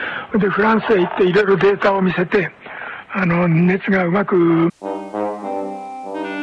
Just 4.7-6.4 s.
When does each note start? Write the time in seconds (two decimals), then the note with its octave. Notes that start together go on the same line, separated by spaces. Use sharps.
4.82 G2 D#4
5.13 G#2
5.42 G2 C4
5.58 C4
6.04 G2
6.14 D#4
6.24 D4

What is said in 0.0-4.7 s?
で、フランスへ行っていろいろデータを見せて、あの、熱がうまく